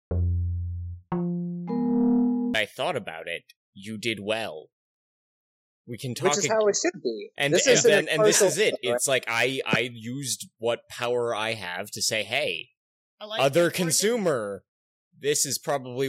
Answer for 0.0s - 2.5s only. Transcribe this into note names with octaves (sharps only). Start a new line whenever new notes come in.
F2
F3
G#3 B3 A#4